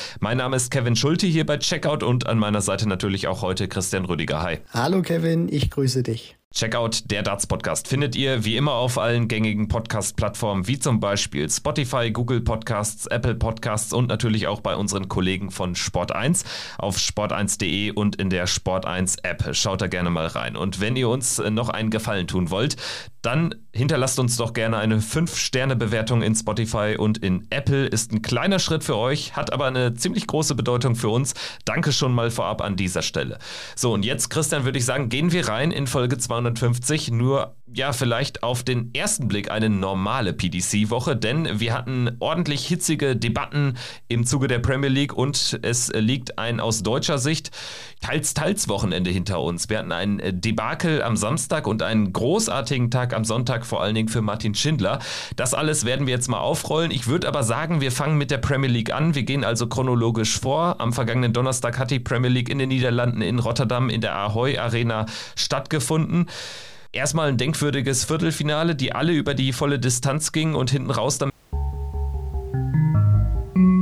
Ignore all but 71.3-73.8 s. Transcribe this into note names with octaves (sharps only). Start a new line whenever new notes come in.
C#2
C#2
C#2
C2
C2
C3
D#3
G#2
A1
C2
F#3